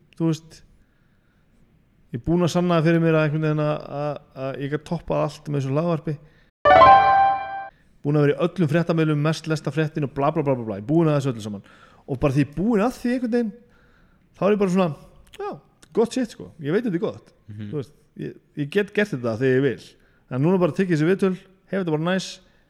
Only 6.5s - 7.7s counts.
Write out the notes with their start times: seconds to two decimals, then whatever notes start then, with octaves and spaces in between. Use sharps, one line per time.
6.65 D5
6.70 F#5
6.76 E5
6.81 C6
6.86 G5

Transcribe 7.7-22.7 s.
búinn að vera í öllum fréttamöðlum mest lesta fréttin og bla bla bla bla, bla. ég er búinn að þessu öllu saman. Og bara því ég er búinn að því einhvern veginn þá er ég bara svona já, gott shit sko, ég veit þetta er gott. Þú veist, ég, ég get gert þetta þegar ég vil. En núna bara tekið þessi viðtöl hefur þetta bara næs